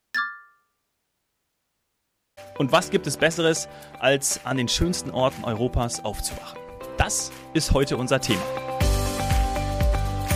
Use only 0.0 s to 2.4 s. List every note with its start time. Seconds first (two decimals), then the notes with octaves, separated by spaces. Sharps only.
0.15 D6 F6 G#6 A6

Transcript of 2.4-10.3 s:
Und was gibt es Besseres, als an den schönsten Orten Europas aufzuwachen? Das ist heute unser Thema.